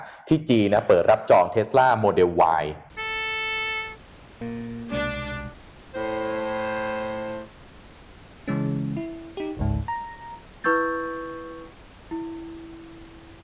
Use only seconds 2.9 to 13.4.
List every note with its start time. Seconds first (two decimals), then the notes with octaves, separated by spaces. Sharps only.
2.98 A4
4.41 A#2 A#3
4.92 C2 B2 G#3 D4
5.94 A2 C5
8.48 C#3 E3 G#3 C#4
8.97 E4
9.37 D#4 G4
9.57 G1 C#2 G#2
9.88 A#5
10.64 E4 B4 C#6 E6 G6 A6
12.11 E4